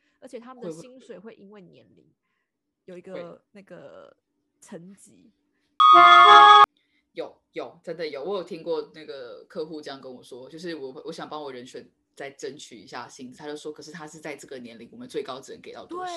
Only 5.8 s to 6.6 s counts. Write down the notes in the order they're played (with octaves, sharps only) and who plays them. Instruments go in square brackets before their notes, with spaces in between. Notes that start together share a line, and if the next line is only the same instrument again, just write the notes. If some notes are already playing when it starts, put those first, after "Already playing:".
Already playing: [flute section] C#6 D#6
F4
G#4